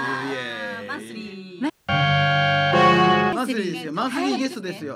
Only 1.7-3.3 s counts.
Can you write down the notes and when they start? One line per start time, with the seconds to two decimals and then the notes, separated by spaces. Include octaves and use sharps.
1.89 G2 D3 C#5 F5 G5
2.73 F3 G#3 F#4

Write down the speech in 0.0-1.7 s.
です。イエーイマンスリー。